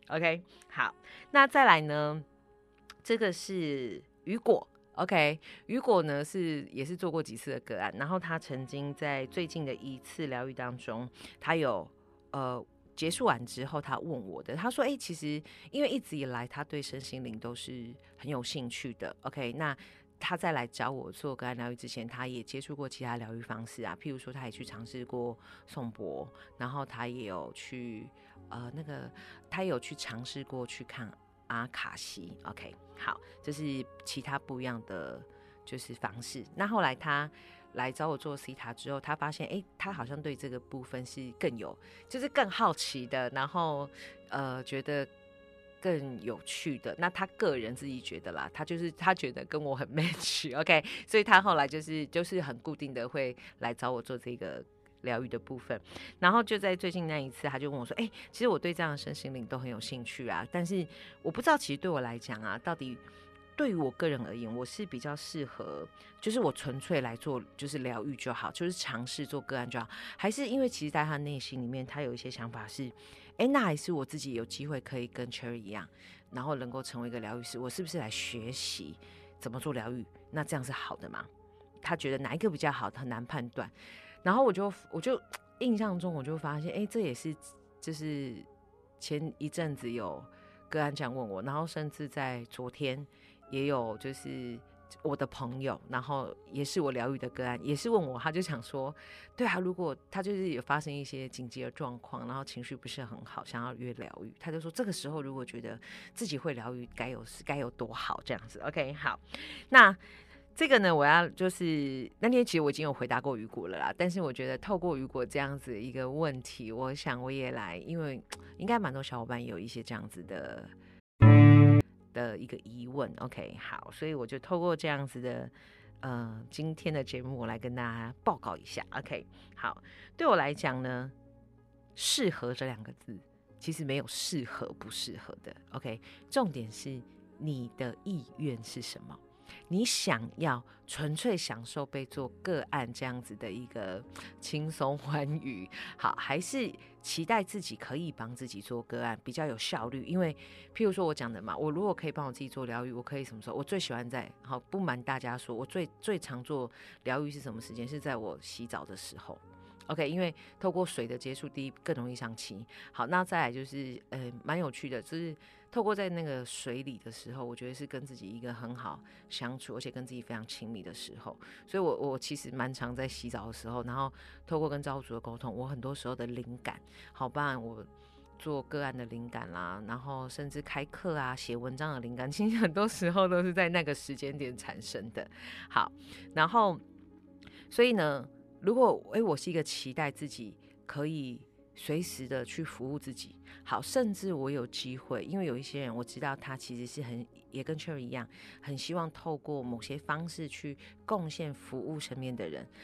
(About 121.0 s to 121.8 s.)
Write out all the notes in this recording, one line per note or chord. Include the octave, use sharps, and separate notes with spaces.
A2 D3